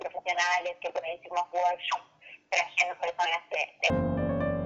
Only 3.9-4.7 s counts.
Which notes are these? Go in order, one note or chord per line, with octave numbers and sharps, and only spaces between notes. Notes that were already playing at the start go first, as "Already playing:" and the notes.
Already playing: F#1 E2 C#3 C5
D5
C#5
D5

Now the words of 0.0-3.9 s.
profesionales, que por ahí hicimos workshops, trayendo personas de,